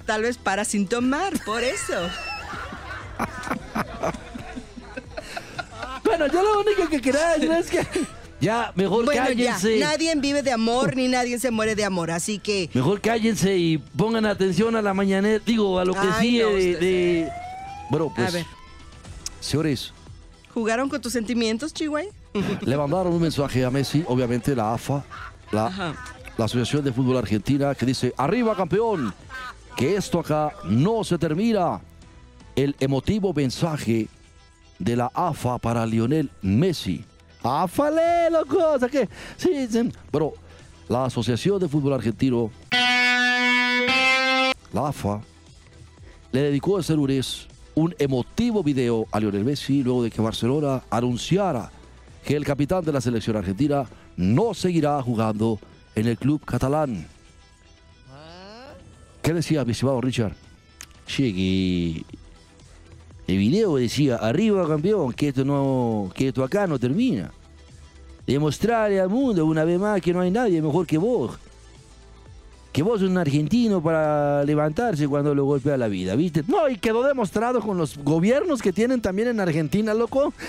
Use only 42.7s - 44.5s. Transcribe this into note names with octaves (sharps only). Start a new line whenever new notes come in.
B3
C4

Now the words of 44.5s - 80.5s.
la AFA, le dedicó a lunes un emotivo video a Lionel Messi luego de que Barcelona anunciara que el capitán de la selección argentina no seguirá jugando en el club catalán. ¿Qué decía mi estimado Richard? Sí, el video decía, arriba campeón, que esto, no, que esto acá no termina. Demostrarle al mundo una vez más que no hay nadie mejor que vos que vos sos un argentino para levantarse cuando lo golpea la vida, ¿viste? No, y quedó demostrado con los gobiernos que tienen también en Argentina, loco.